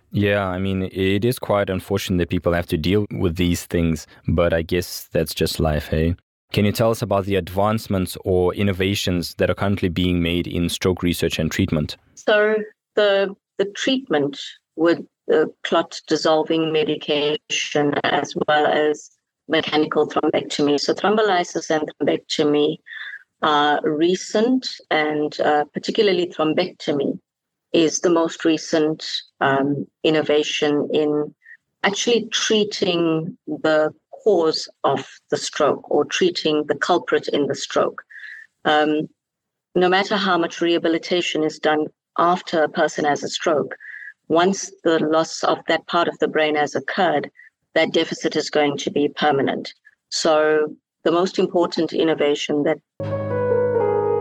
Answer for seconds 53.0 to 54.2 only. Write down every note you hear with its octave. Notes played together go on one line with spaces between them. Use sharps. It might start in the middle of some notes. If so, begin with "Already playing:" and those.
Already playing: G#2 D#3 G#3 D#4 C#5
C#5
B4
A#4
A#4
G#4